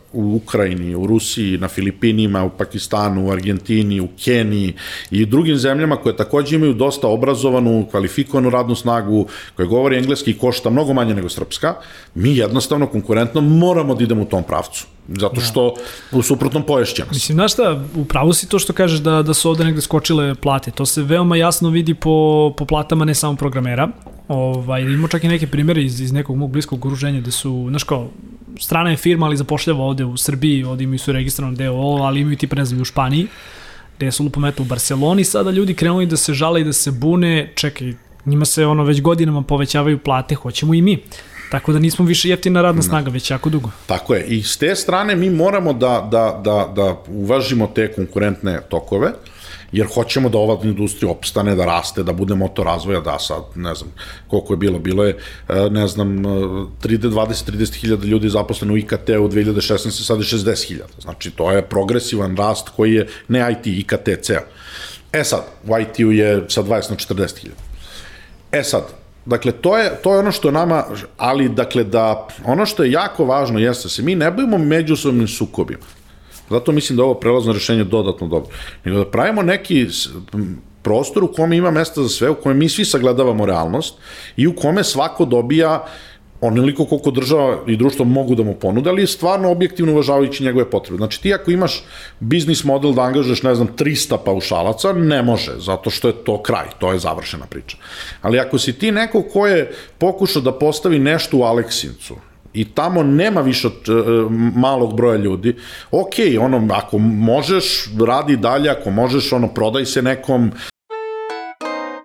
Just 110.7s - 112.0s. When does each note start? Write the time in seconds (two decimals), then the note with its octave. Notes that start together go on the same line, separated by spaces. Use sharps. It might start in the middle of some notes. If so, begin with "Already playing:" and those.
110.91 A4
111.29 E4 F#5
111.61 B3 C#4 D#4 C5 D#5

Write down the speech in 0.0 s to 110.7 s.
u Ukrajini, u Rusiji, na Filipinima, u Pakistanu, u Argentini, u Keniji i drugim zemljama koje takođe imaju dosta obrazovanu, kvalifikovanu radnu snagu, koje govori engleski i košta mnogo manje nego srpska, mi jednostavno konkurentno moramo da idemo u tom pravcu. Zato što u suprotnom poješće nas. Mislim, znaš šta, upravo si to što kažeš da, da su ovde negde skočile plate. To se veoma jasno vidi po, po platama ne samo programera. Ovaj, imamo čak i neke primere iz, iz nekog mog bliskog okruženja gde su, znaš kao, strana je firma, ali zapošljava ovde u Srbiji, ovde imaju su registrovano DOO, ali imaju tipa, ne znam, i u Španiji, gde su lupom eto u Barceloni, sada ljudi krenuli da se žale i da se bune, čekaj, njima se ono već godinama povećavaju plate, hoćemo i mi. Tako da nismo više jeftina radna snaga, već jako dugo. Tako je. I s te strane mi moramo da, da, da, da uvažimo te konkurentne tokove, jer hoćemo da ova industrija opstane, da raste, da bude motor razvoja, da sad, ne znam, koliko je bilo, bilo je, e, ne znam, 20-30 hiljada ljudi zaposleno u IKT u 2016. sada je 60 hiljada. Znači, to je progresivan rast koji je, ne IT, IKT ceo. E sad, u IT-u je sa 20 na 40 hiljada. E sad, dakle, to je, to je ono što nama, ali, dakle, da, ono što je jako važno jeste da se mi ne bavimo međusobnim sukobima. Zato mislim da ovo prelazno rešenje dodatno dobro. Nego da pravimo neki prostor u kome ima mesta za sve, u kome mi svi sagledavamo realnost i u kome svako dobija onoliko koliko država i društvo mogu da mu ponude, ali stvarno objektivno uvažavajući njegove potrebe. Znači ti ako imaš biznis model da angažuješ, ne znam, 300 paušalaca, ne može, zato što je to kraj, to je završena priča. Ali ako si ti neko ko je pokušao da postavi nešto u Aleksincu, i tamo nema više od e, malog broja ljudi, ok, ono, ako možeš, radi dalje, ako možeš, ono, prodaj se nekom,